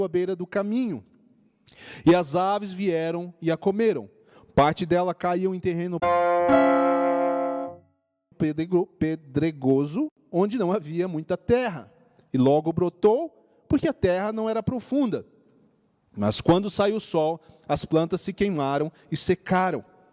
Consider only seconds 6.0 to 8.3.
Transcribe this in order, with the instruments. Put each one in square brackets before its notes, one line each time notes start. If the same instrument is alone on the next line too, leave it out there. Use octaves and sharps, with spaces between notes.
[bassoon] F3 [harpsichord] F4
[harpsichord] C#4 E5